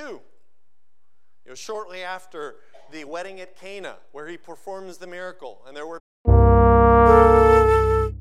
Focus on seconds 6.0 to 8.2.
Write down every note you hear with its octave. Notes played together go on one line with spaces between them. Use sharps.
C2 G2 A#3
A4